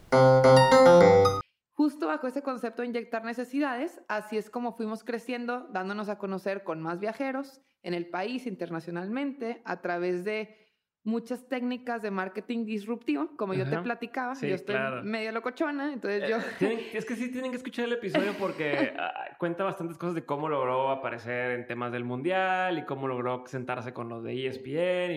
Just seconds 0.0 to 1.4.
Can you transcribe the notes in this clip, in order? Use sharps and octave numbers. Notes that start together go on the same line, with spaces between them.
C3
C3
A#5
C4
F3
G2
D#6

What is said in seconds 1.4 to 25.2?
justo bajo ese concepto de inyectar necesidades, así es como fuimos creciendo, dándonos a conocer con más viajeros en el país, internacionalmente, a través de muchas técnicas de marketing disruptivo, como yo te platicaba. yo estoy medio locochona, entonces yo... Eh, es que sí tienen que escuchar el episodio porque ah, cuenta bastantes cosas de cómo logró aparecer en temas del mundial y cómo logró sentarse con los de ESPN